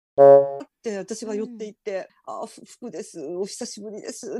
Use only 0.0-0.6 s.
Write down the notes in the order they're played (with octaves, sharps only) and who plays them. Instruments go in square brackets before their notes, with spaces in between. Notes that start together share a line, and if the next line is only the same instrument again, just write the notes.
[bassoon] C#3